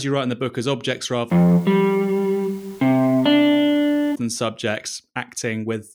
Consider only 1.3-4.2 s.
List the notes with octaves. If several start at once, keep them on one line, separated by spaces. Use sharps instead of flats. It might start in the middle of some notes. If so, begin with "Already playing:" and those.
F2
G3
C3
D4